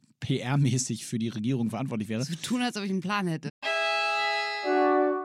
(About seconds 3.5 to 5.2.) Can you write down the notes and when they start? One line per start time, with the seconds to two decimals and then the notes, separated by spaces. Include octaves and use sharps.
3.63 G#4 E5
4.65 D4 F#4 D5